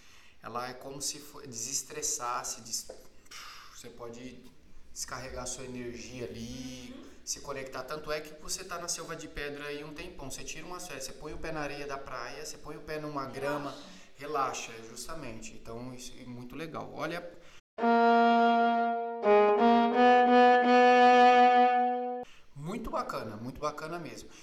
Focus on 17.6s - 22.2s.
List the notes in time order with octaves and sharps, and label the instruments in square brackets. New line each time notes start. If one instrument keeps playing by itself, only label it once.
[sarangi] A#3
G#3
A#3
B3
B3
B3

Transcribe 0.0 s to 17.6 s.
ela é como se desestressasse, des... você pode descarregar sua energia ali, uhum. se conectar. Tanto é que você está na selva de pedra aí um tempão, você tira uma férias, você põe o pé na areia da praia, você põe o pé numa grama, relaxa, justamente. Então isso é muito legal. Olha,